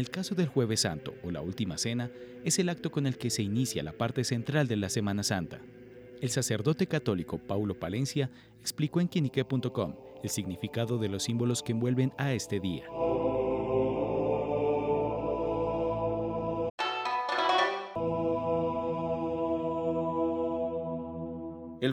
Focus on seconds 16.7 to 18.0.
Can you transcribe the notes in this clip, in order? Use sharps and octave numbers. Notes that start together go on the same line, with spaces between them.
B2 A4
B3
B2 D4
E4
F#4
G3 G4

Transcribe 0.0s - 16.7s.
el caso del jueves santo o la última cena, es el acto con el que se inicia la parte central de la Semana Santa. El sacerdote católico Paulo Palencia explicó en quinique.com el significado de los símbolos que envuelven a este día.